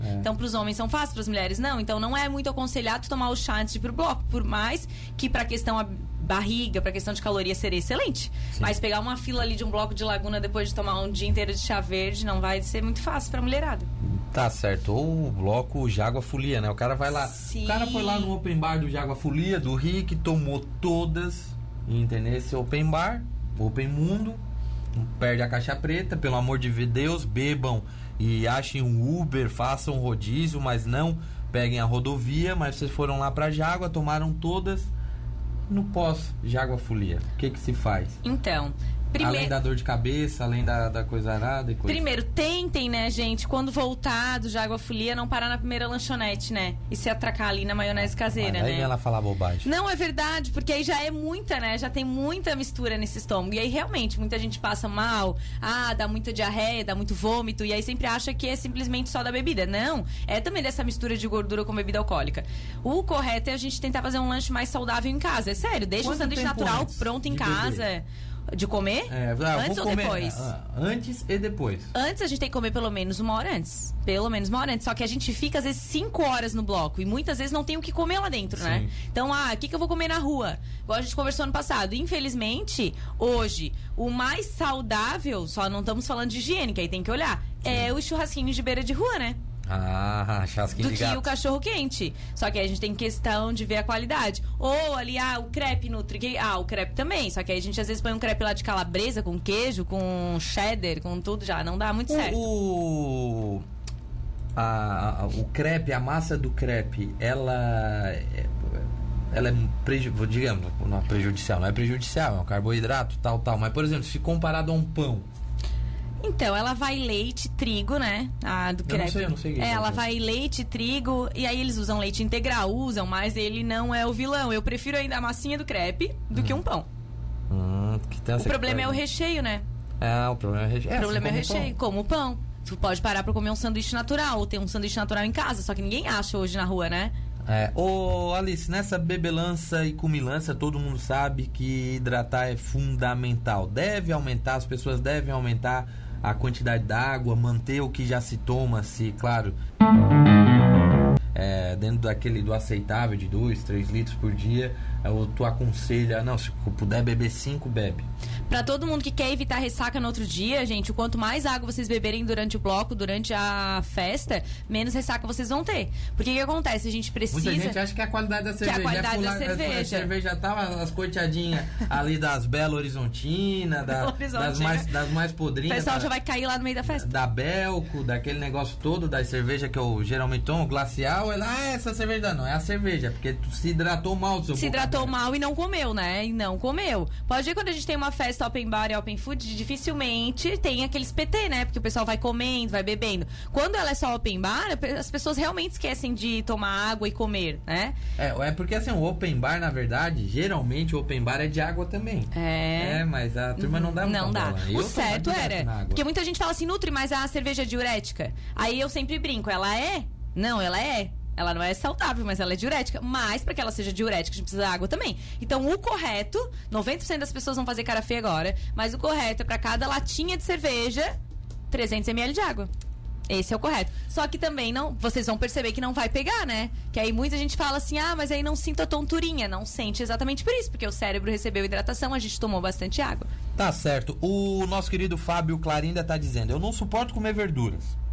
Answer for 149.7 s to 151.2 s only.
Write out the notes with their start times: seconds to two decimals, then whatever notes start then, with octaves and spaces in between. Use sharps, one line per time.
149.81 A3
149.94 G#1
150.10 D3
150.26 G#2
150.46 B2
150.58 B1
150.74 F2
150.91 C#2